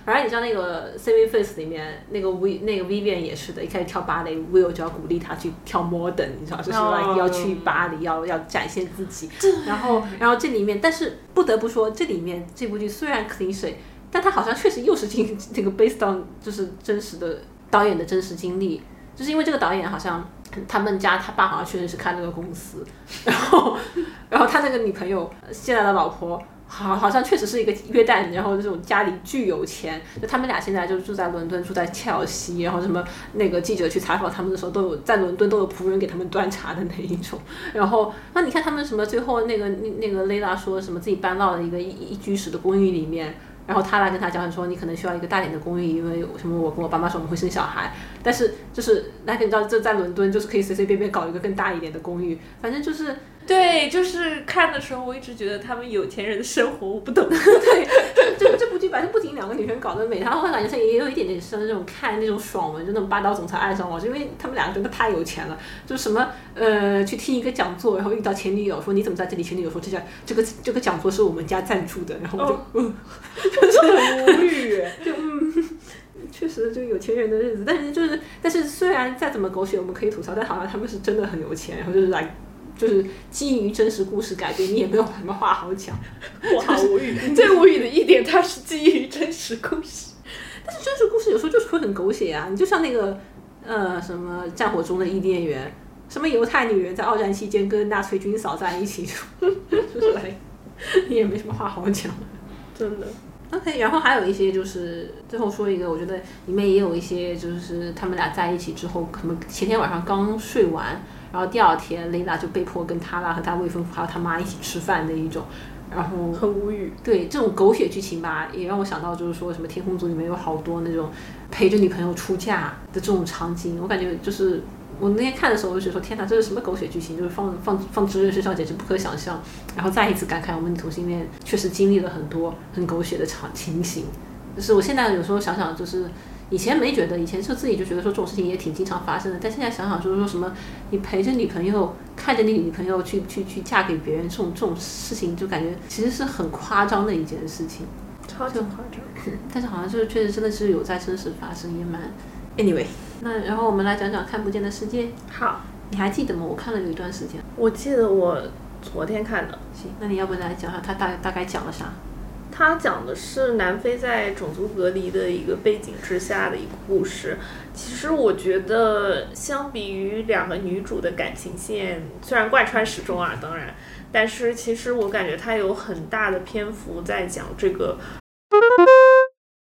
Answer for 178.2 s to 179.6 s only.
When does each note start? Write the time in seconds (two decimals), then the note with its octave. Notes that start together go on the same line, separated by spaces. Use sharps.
178.53 G#4
178.61 A#4
178.69 B4
178.78 F4
178.86 C5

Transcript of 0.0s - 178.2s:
反正你像那个《Saving Face》里面那个 V 那个 Vivian 也是的，一开始跳芭蕾，Will 就要鼓励她去跳 Modern，你知道，就是 要去巴黎，要要展现自己。然后，然后这里面，但是不得不说，这里面这部剧虽然 clean 水，但它好像确实又是经这个 based on 就是真实的 导演的真实经历，就是因为这个导演好像他们家他爸好像确实是开了个公司，然后，然后他那个女朋友现在的老婆。好，好像确实是一个约旦，然后这种家里巨有钱，就他们俩现在就住在伦敦，住在切尔西，然后什么那个记者去采访他们的时候，都有在伦敦都有仆人给他们端茶的那一种。然后，那你看他们什么最后那个那那个雷拉说什么自己搬到了一个一一居室的公寓里面，然后他来跟他讲说你可能需要一个大点的公寓，因为什么我跟我爸妈说我们会生小孩，但是就是那你知道这在伦敦就是可以随随便便搞一个更大一点的公寓，反正就是。对，就是看的时候，我一直觉得他们有钱人的生活我不懂。对，这这部剧反正不仅两个女生搞得美，然后后来感觉也有一点点像那种看那种爽文，就那种霸道总裁爱上我，因为他们两个真的太有钱了，就什么呃去听一个讲座，然后遇到前女友说你怎么在这里？前女友说这家这个这个讲座是我们家赞助的，然后我就嗯，就是很无语。就嗯，确实就有钱人的日子，但是就是但是虽然再怎么狗血我们可以吐槽，但好像他们是真的很有钱，然后就是来。就是基于真实故事改编，你也没有什么话好讲。我好无语。最无语的一点，它是基于真实故事，但是真实故事有时候就是会很狗血啊。你就像那个呃什么战火中的伊甸园，什么犹太女人在二战期间跟纳粹军嫂在一起，就是来你也没什么话好讲。真的。OK，然后还有一些就是最后说一个，我觉得 里面也有一些就是他们俩在一起之后，可能前天晚上刚睡完。然后第二天，雷娜就被迫跟他啦和他未婚夫还有他妈一起吃饭的一种，然后很无语。对这种狗血剧情吧，也让我想到就是说什么《天空族》里面有好多那种陪着女朋友出嫁的这种场景。我感觉就是我那天看的时候，我就觉得说天哪，这是什么狗血剧情？就是放 放放直人身上简直不可想象。然后再一次感慨，我们同性恋确实经历了很多很狗血的场情形。就是我现在有时候想想，就是。以前没觉得，以前就自己就觉得说这种事情也挺经常发生的。但现在想想，就是说什么，你陪着女朋友，看着你女朋友去去去嫁给别人，这种这种事情，就感觉其实是很夸张的一件事情，超级夸张。但是好像就是确实真的是有在真实发生，也蛮。Anyway，那然后我们来讲讲看不见的世界。好，你还记得吗？我看了有一段时间。我记得我昨天看的。行，那你要不来讲下它大大概讲了啥？它讲的是南非在种族隔离的一个背景之下的一个故事。其实我觉得，相比于两个女主的感情线，虽然贯穿始终啊，当然，但是其实我感觉它有很大的篇幅在讲这个